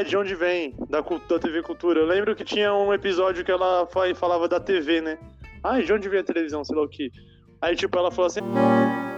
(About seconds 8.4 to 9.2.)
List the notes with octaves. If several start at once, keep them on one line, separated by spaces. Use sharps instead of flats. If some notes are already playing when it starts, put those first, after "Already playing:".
Already playing: A#2 G3
C#4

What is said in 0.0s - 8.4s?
de onde vem? Da, da TV Cultura. Eu lembro que tinha um episódio que ela fa- falava da TV, né? Ai, de onde vem a televisão, sei lá o que. Aí, tipo, ela falou assim,